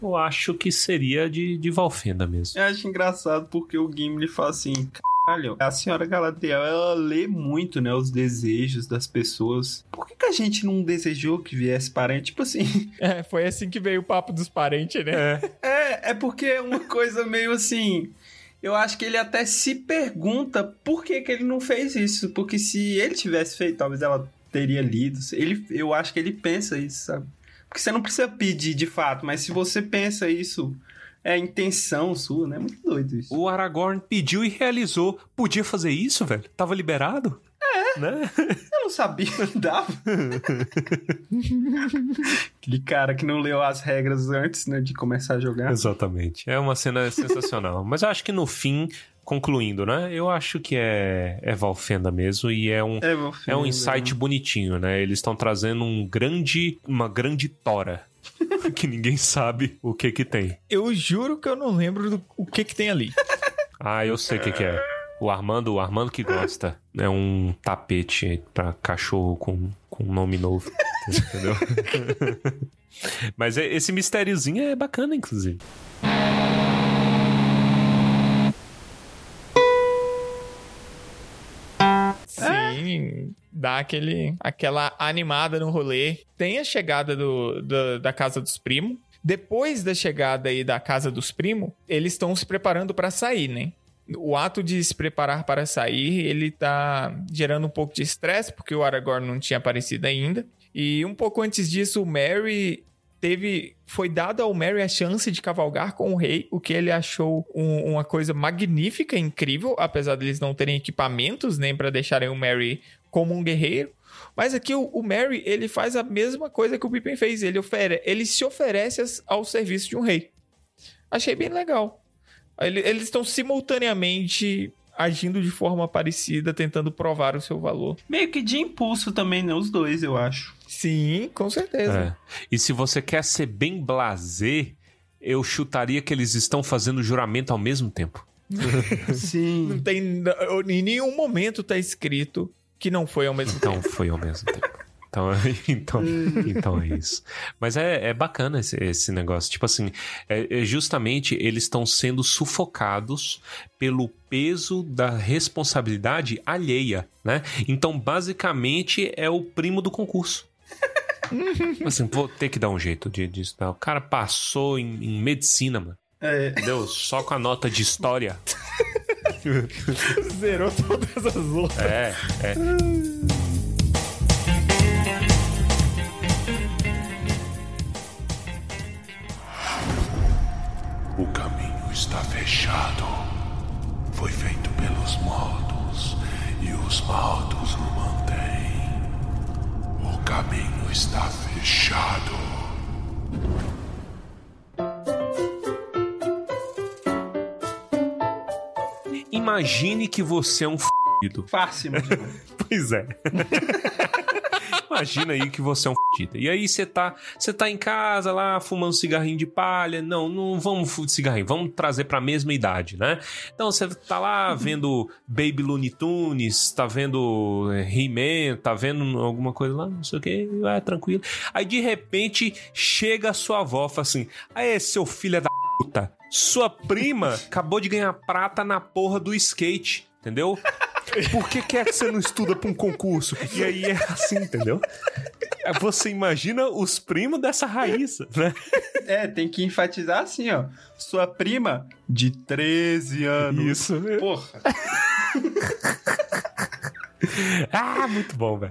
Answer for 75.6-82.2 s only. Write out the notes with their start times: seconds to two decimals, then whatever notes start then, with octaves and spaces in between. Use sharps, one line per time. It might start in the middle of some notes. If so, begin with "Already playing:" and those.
76.04 C#2 D#3
79.56 B4
81.80 G3